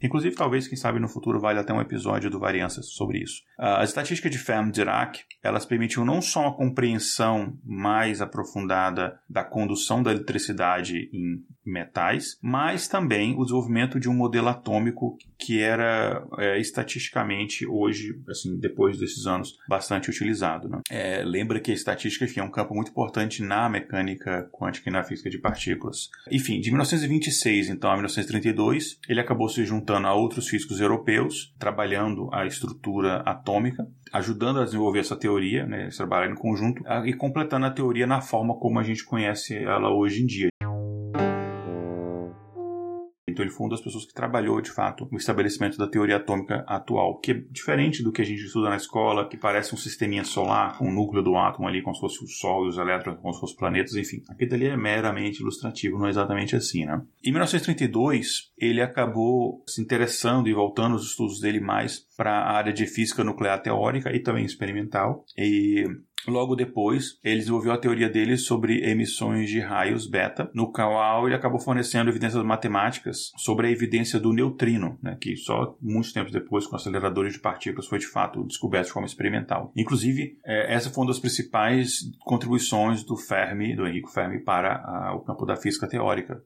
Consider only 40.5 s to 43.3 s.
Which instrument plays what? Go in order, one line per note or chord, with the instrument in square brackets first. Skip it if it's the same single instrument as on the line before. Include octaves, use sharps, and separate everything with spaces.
[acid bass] G#2
[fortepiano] D3 G3
[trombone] F2
F4